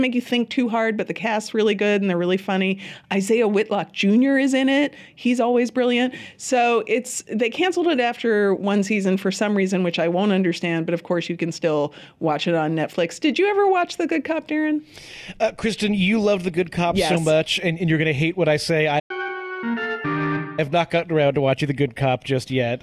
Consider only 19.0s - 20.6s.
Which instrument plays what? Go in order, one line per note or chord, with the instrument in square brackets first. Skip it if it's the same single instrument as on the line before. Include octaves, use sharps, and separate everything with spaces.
[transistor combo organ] F#4 G5
F#4
A#3
A4 F5
D#3 D4 G4